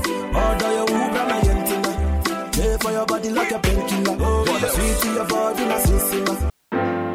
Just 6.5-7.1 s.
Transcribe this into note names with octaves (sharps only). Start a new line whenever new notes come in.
G2 F3 A3 C4